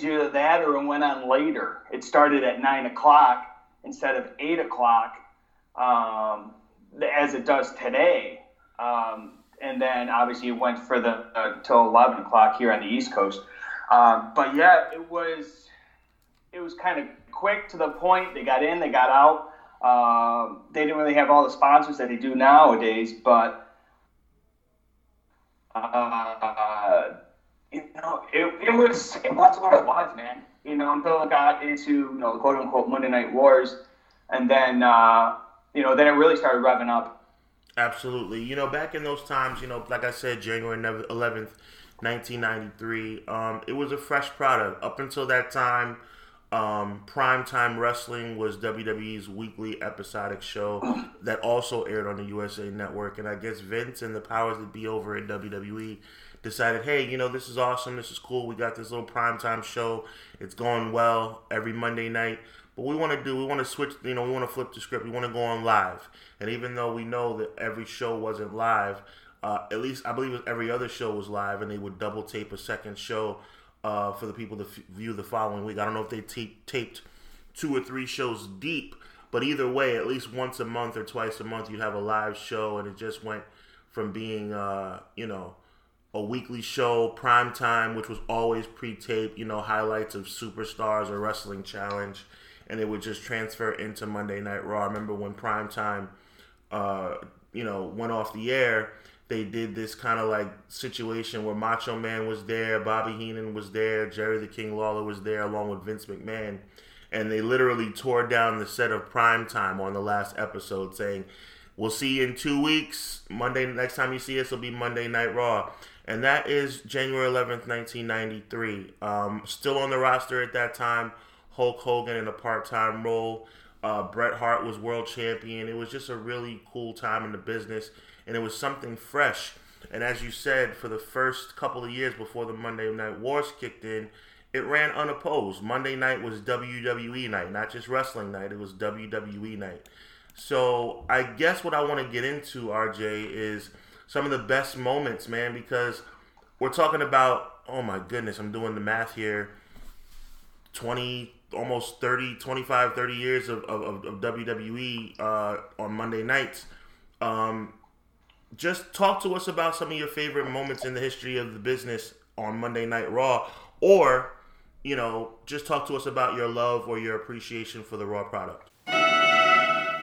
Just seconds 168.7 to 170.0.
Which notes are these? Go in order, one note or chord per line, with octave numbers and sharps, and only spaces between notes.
E5 F#5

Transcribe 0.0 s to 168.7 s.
either that or it went on later. It started at nine o'clock instead of eight o'clock, um, as it does today. Um, and then obviously it went for the uh, till eleven o'clock here on the East Coast. Um, but yeah, it was it was kind of quick to the point. They got in, they got out. Um, they didn't really have all the sponsors that they do nowadays, but uh, you know, it, it was it was what it was, man. You know, until it got into you know quote unquote Monday Night Wars, and then uh, you know then it really started revving up. Absolutely. You know, back in those times, you know, like I said, January 11th, 1993, um, it was a fresh product. Up until that time, um, Primetime Wrestling was WWE's weekly episodic show that also aired on the USA Network. And I guess Vince and the powers that be over at WWE decided, hey, you know, this is awesome. This is cool. We got this little primetime show. It's going well every Monday night. But we want to do, we want to switch, you know, we want to flip the script. We want to go on live. And even though we know that every show wasn't live, uh, at least I believe every other show was live, and they would double tape a second show uh, for the people to f- view the following week. I don't know if they t- taped two or three shows deep, but either way, at least once a month or twice a month, you'd have a live show, and it just went from being, uh, you know, a weekly show, prime time, which was always pre-taped, you know, highlights of superstars or wrestling challenge, and it would just transfer into Monday Night Raw. I remember when prime time, uh, you know, went off the air they did this kind of like situation where Macho Man was there, Bobby Heenan was there, Jerry the King Lawler was there, along with Vince McMahon, and they literally tore down the set of Prime Time on the last episode, saying, "We'll see you in two weeks. Monday next time you see us will be Monday Night Raw." And that is January 11th, 1993. Um, still on the roster at that time, Hulk Hogan in a part-time role. Uh, Bret Hart was world champion. It was just a really cool time in the business and it was something fresh. And as you said, for the first couple of years before the Monday Night Wars kicked in, it ran unopposed. Monday night was WWE night, not just wrestling night, it was WWE night. So I guess what I want to get into, RJ, is some of the best moments, man, because we're talking about, oh my goodness, I'm doing the math here 20, almost 30, 25, 30 years of, of, of WWE uh, on Monday nights. Um, just talk to us about some of your favorite moments in the history of the business on Monday Night Raw, or you know, just talk to us about your love or your appreciation for the Raw product.